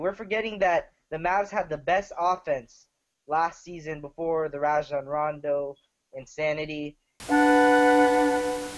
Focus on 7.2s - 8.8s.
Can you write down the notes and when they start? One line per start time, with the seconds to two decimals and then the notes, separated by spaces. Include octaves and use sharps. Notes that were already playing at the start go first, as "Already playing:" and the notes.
7.31 D4 B4 F#5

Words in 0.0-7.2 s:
We're forgetting that the Mavs had the best offense last season before the Rajon Rondo insanity,